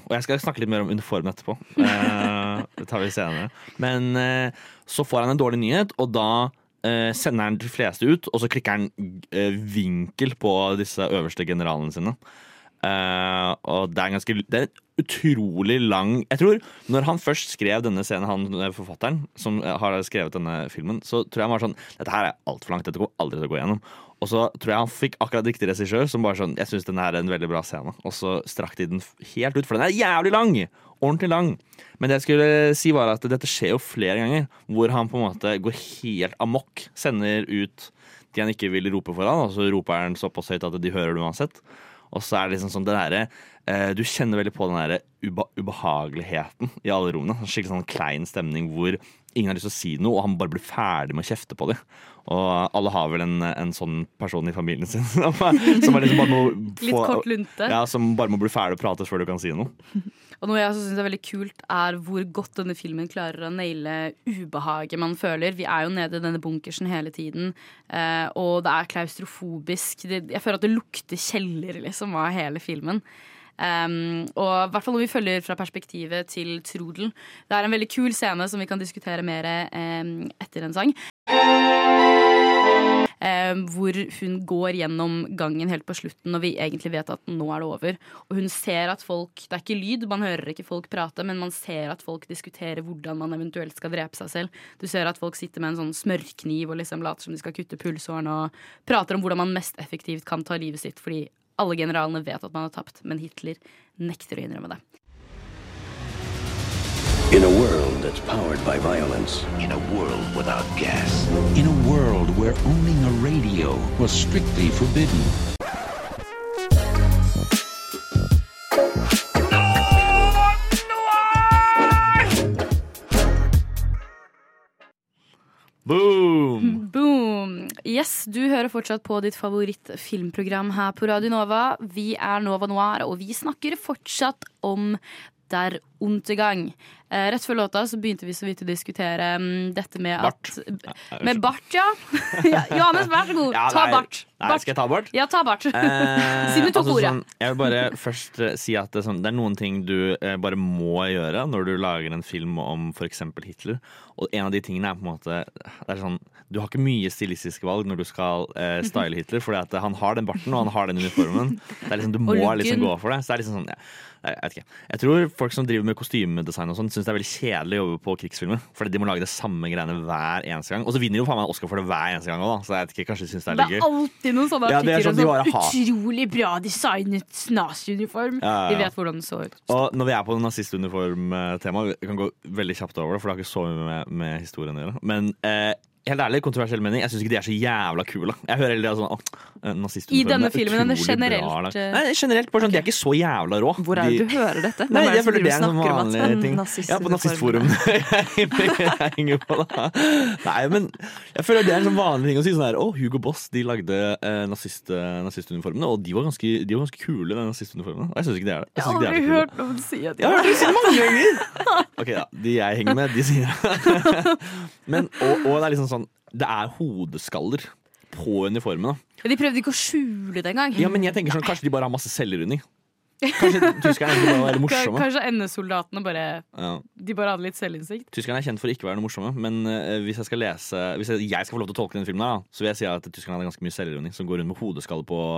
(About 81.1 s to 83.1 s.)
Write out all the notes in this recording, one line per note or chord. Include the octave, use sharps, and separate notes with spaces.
C4 F4 A4 A#5
B5
A3 C4 D#4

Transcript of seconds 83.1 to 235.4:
Um, hvor hun går gjennom gangen helt på slutten når vi egentlig vet at nå er det over. Og hun ser at folk Det er ikke lyd, man hører ikke folk prate, men man ser at folk diskuterer hvordan man eventuelt skal drepe seg selv. Du ser at folk sitter med en sånn smørkniv og liksom later som de skal kutte pulsåren og prater om hvordan man mest effektivt kan ta livet sitt fordi alle generalene vet at man har tapt, men Hitler nekter å innrømme det. In a world that's powered by violence. In a world without gas. In a world where owning a radio was strictly forbidden. Boom! Boom! Yes, du hører fortsatt på ditt favorittfilmprogram her på Radio Nova. Vi er Nova Noir, og vi snakker fortsatt om Der Untergang. Eh, rett før låta så begynte vi så vidt å diskutere um, dette med Bart. at Med bart, ja. ja. Johannes, vær så god. Ja, ta bart. Nei, bart. skal jeg ta bart? Ja, ta bart. Eh, Siden du tok altså ordet. sånn, jeg vil bare først eh, si at det er, sånn, det er noen ting du eh, bare må gjøre når du lager en film om f.eks. Hitler. Og en av de tingene er på en måte det er sånn, Du har ikke mye stilistiske valg når du skal eh, style Hitler, fordi at han har den barten og han har den uniformen. Det er liksom, du må liksom gå for det. Så det er liksom sånn, ja, jeg vet ikke. Jeg tror folk som driver med kostymedesign og sånn, syns det er veldig kjedelig å jobbe på krigsfilmer. Fordi de må lage det samme greiene hver eneste gang. Og så vinner jo faen meg Oscar for det hver eneste gang òg, da. Så jeg vet ikke, kanskje de syns det er Det litt er alltid noen sånne Ja, det er artikler sånn om sånn utrolig bra designet naziuniform. Ja, ja, ja. Vi vet hvordan det så ut. Og når vi er på nazistuniform-temaet, vi kan gå veldig kjapt over det, for det har ikke så mye med, med historien å gjøre. Men eh, helt ærlig, kontroversiell mening, jeg syns ikke de er så jævla kule. Jeg hører heller sånn, åh, I denne filmen, eller generelt, bra eh? Nei, generelt, bare sånn, De er ikke så jævla rå. Hvor er det De- du hører dette? Hvem Nei, jeg føler det er en sånn vanlig ting. Ja, på nazistforum. Nei, men jeg føler det er en sånn vanlig ting å si. sånn her, Å, Hugo Boss de lagde eh, nazist, eh, nazistuniformene, og de var ganske, de var ganske kule, de nazistuniformene. Og jeg syns ikke det er det. Jeg har det aldri hørt noen si at Jeg har hørt det si det mange ganger! Ok, da. De jeg henger med, de sier det. Men, og, og det er liksom sånn Det er hodeskaller på uniformene. De prøvde ikke å skjule det engang. Ja, men jeg tenker sånn, Kanskje de bare har masse celler under. Kanskje tyskerne egentlig bare var morsomme. Kanskje NS-soldatene bare Ja. De bare hadde litt selvinnsikt. Tyskerne er kjent for å ikke være noe morsomme, men uh, hvis jeg skal lese Hvis jeg, jeg skal få lov til å tolke denne filmen, her, da, så vil jeg si at tyskerne hadde ganske mye selvironi som går rundt med hodeskalle på